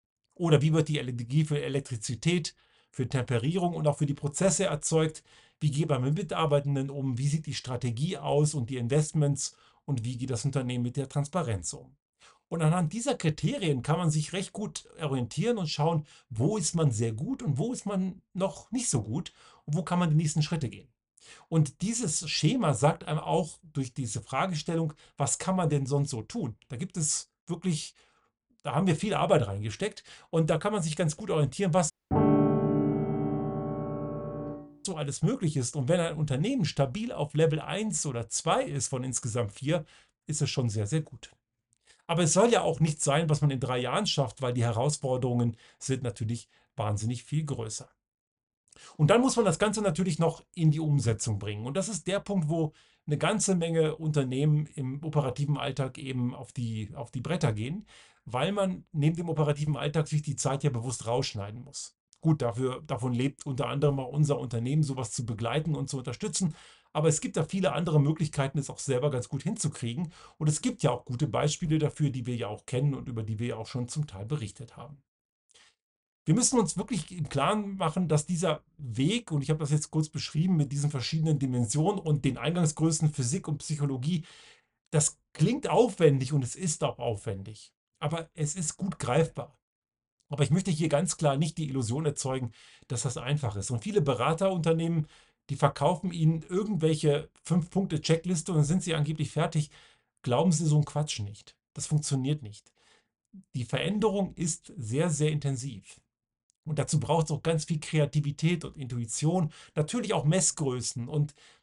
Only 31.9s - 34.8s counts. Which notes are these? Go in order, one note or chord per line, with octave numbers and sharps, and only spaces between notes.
A#1 D3 D#3 G3 A3